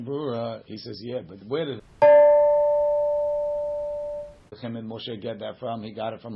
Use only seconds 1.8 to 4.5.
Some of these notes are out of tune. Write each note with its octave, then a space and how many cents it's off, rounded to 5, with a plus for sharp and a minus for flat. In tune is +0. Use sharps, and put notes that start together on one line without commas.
D5 +0 A5 +30